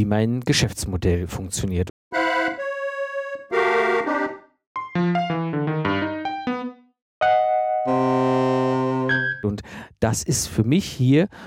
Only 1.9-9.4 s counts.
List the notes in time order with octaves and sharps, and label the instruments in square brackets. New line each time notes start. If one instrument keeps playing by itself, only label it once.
[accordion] E4 C5 F5 F#5 B5 F#6
C#5
A3 F#4 G4 A#4 F5
C4 D4 D#4 G4
[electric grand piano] C6
F3
F5
E3
D3
D#3
G2
D#4
G5
B3
[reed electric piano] D#5 F#5
[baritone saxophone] C3
[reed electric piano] G6 G#6